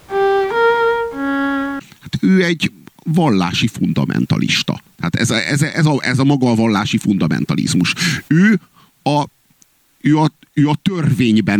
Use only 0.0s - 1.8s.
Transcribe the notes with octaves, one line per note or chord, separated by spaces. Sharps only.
G4
A#4
C#4